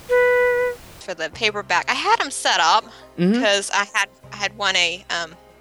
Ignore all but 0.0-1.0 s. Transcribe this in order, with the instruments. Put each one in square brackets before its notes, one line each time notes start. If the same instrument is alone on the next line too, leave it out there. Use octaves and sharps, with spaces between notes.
[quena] B4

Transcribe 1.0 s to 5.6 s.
for the paperback. I had them set up because I had I had won a um,